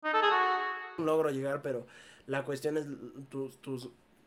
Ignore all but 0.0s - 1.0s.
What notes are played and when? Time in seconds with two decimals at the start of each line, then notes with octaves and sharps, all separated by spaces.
0.05 D#4
0.14 A4
0.22 G#4
0.31 F#4